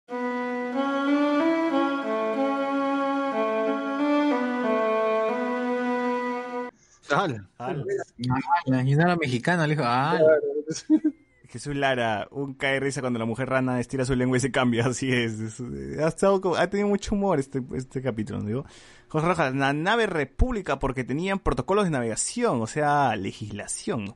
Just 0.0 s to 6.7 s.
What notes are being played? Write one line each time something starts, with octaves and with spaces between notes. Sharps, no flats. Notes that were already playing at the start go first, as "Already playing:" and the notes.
B3
C#4
D4
E4
C#4
A3
C#4
A3
C#4
D4
B3
A3
B3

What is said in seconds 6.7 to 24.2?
Dale. Ah, Ah, y no era mexicano, le dijo, ah, Jesús Lara, un cae de risa cuando la mujer rana estira su lengua y se cambia, así es. Es- ha, estado ha tenido mucho humor este, este capítulo, ¿no digo? José Rojas, la nave República porque tenían protocolos de navegación, o sea, legislación.